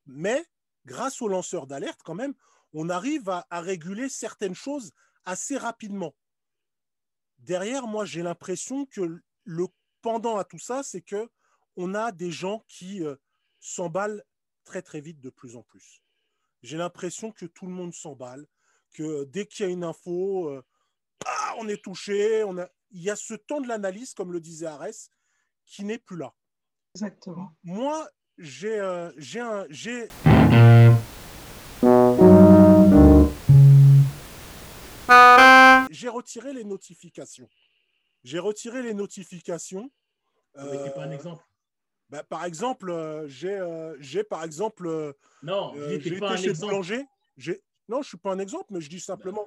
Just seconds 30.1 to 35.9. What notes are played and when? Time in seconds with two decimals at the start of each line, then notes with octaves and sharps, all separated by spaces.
30.26 D#2 A2
30.52 A#2
31.83 B2 B3
32.18 G2 F#3 G3 D#4 F#4
32.92 D2 D3 D#3 D4
33.49 C#3
35.10 B3
35.37 C4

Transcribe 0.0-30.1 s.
mais grâce aux lanceurs d'alerte, quand même, on arrive à, à réguler certaines choses assez rapidement. Derrière, moi, j'ai l'impression que le pendant à tout ça, c'est que on a des gens qui euh, s'emballent très très vite de plus en plus. J'ai l'impression que tout le monde s'emballe, que dès qu'il y a une info, euh, ah, on est touché. On a... Il y a ce temps de l'analyse, comme le disait Arès, qui n'est plus là. Exactement. Moi, j'ai euh, j'ai un- j'ai-